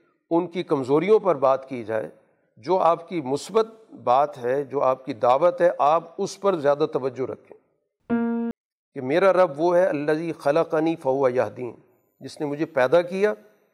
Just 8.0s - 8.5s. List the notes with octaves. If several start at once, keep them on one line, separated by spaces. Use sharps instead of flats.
A#3